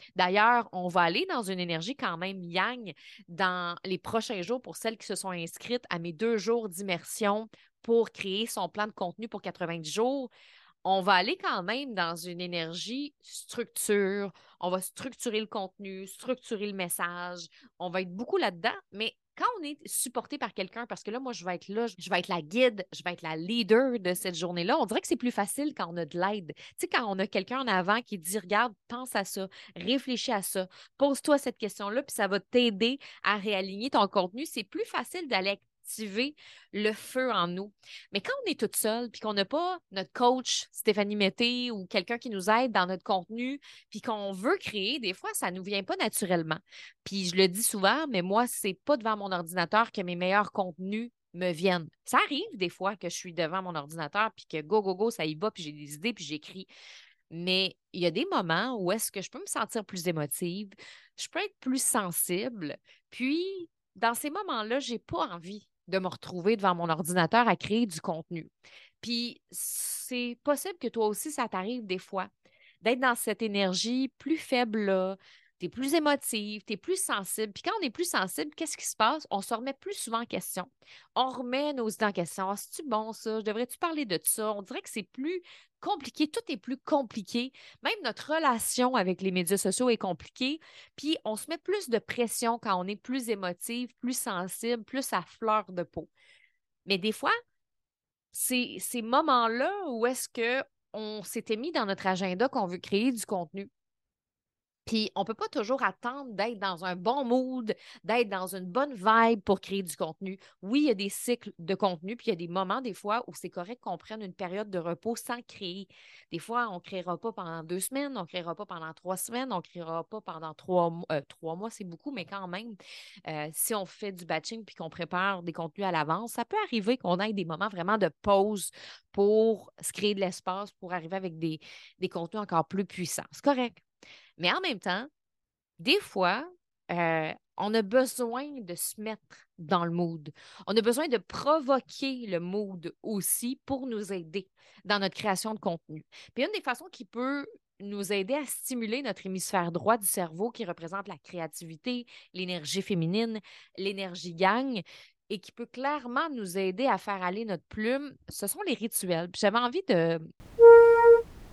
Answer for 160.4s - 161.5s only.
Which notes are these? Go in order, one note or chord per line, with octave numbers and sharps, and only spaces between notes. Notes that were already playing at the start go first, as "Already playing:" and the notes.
A#4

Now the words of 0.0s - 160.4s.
D'ailleurs, on va aller dans une énergie quand même yang dans les prochains jours pour celles qui se sont inscrites à mes deux jours d'immersion pour créer son plan de contenu pour 90 jours, on va aller quand même dans une énergie structure. On va structurer le contenu, structurer le message. On va être beaucoup là-dedans, mais quand on est supporté par quelqu'un, parce que là, moi, je vais être là, je vais être la guide, je vais être la leader de cette journée-là, on dirait que c'est plus facile quand on a de l'aide. Tu sais, quand on a quelqu'un en avant qui dit, regarde, pense à ça, réfléchis à ça, pose-toi cette question-là, puis ça va t'aider à réaligner ton contenu, c'est plus facile d'aller le feu en nous. Mais quand on est toute seule, puis qu'on n'a pas notre coach Stéphanie Mété ou quelqu'un qui nous aide dans notre contenu, puis qu'on veut créer, des fois, ça ne nous vient pas naturellement. Puis je le dis souvent, mais moi, c'est pas devant mon ordinateur que mes meilleurs contenus me viennent. Ça arrive des fois que je suis devant mon ordinateur, puis que go, go, go, ça y va, puis j'ai des idées, puis j'écris. Mais il y a des moments où est-ce que je peux me sentir plus émotive, je peux être plus sensible, puis dans ces moments-là, j'ai pas envie de me retrouver devant mon ordinateur à créer du contenu. Puis c'est possible que toi aussi, ça t'arrive des fois, d'être dans cette énergie plus faible tu es plus émotive, tu es plus sensible. Puis quand on est plus sensible, qu'est-ce qui se passe? On se remet plus souvent en question. On remet nos idées en question. Ah, c'est-tu bon ça? Je devrais-tu parler de ça? On dirait que c'est plus compliqué. Tout est plus compliqué. Même notre relation avec les médias sociaux est compliquée. Puis on se met plus de pression quand on est plus émotive, plus sensible, plus à fleur de peau. Mais des fois, c'est ces moments-là où est-ce que on s'était mis dans notre agenda qu'on veut créer du contenu. Puis on peut pas toujours attendre d'être dans un bon mood, d'être dans une bonne vibe pour créer du contenu. Oui, il y a des cycles de contenu, puis il y a des moments des fois où c'est correct qu'on prenne une période de repos sans créer. Des fois, on ne créera pas pendant deux semaines, on ne créera pas pendant trois semaines, on ne créera pas pendant trois, mois. Euh, trois mois, c'est beaucoup, mais quand même, euh, si on fait du batching puis qu'on prépare des contenus à l'avance, ça peut arriver qu'on ait des moments vraiment de pause pour se créer de l'espace, pour arriver avec des, des contenus encore plus puissants. C'est correct. Mais en même temps, des fois, euh, on a besoin de se mettre dans le mood. On a besoin de provoquer le mood aussi pour nous aider dans notre création de contenu. Puis une des façons qui peut nous aider à stimuler notre hémisphère droit du cerveau qui représente la créativité, l'énergie féminine, l'énergie gang et qui peut clairement nous aider à faire aller notre plume, ce sont les rituels. J'avais envie de,